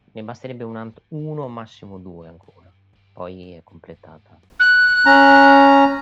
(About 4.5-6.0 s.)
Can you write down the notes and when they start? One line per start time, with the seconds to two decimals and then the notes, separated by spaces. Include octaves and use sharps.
4.60 F#6
5.06 C#4 A#5